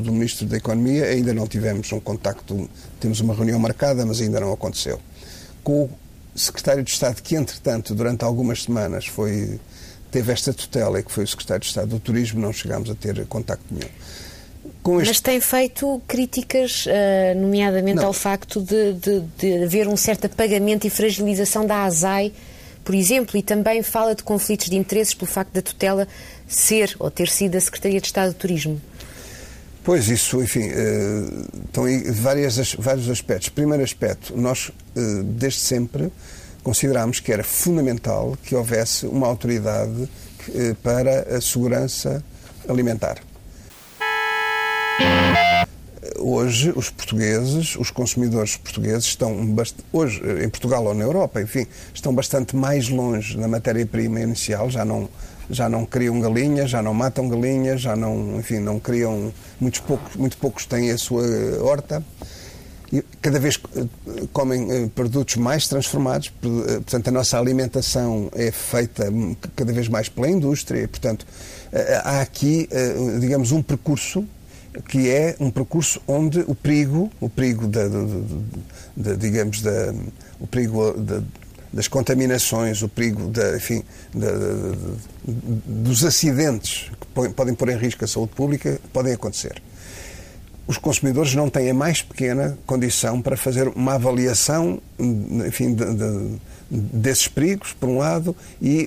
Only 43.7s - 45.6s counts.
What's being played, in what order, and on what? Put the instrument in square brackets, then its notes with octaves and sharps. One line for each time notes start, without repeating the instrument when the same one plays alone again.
[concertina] A4 G#5 B5
[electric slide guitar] F#2 C4
F2 F5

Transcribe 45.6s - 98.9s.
hoje os portugueses, os consumidores portugueses estão hoje em Portugal ou na Europa, enfim, estão bastante mais longe na matéria-prima inicial, já não já não criam galinhas, já não matam galinhas, já não, enfim, não criam muitos poucos, muito poucos têm a sua horta. E cada vez eh, comem eh, produtos mais transformados, eh, portanto a nossa alimentação é feita cada vez mais pela indústria, portanto há aqui, digamos, um percurso que é um percurso onde o perigo, o perigo da, da, digamos, da, o perigo da, das contaminações, o perigo da, enfim, dos acidentes que podem pôr em risco a saúde pública, podem acontecer. os consumidores não têm a mais pequena condição para fazer uma avaliação, enfim, de, de, desses perigos, por um lado, e